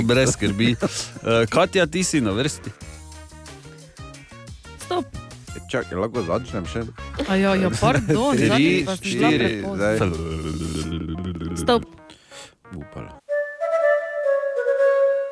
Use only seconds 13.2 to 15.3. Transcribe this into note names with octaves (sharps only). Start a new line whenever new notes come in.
D5
E5
E5
D5
C#5
B4
C#5
C#5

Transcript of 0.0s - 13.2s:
brez skrbi. Uh, Katja, ti si na vrsti. Stop. Čakaj, lahko začnem še. Ajo, jo, pardon, Tri, štiri, zdaj. Stop. Upala,